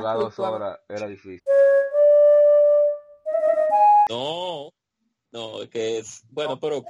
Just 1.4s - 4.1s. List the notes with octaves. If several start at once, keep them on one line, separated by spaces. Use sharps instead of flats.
C#5
D5
D#5
E5
D#5
E5
D#5
G#5